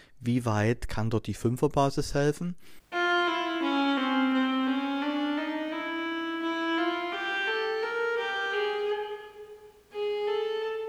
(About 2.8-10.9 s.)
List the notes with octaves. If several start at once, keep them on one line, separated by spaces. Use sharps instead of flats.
F4
E4
C#4
C4
C4
C#4
D4
D#4
E4
E4
F4
G4
A4
A#4
G4
G#4
G#4
A4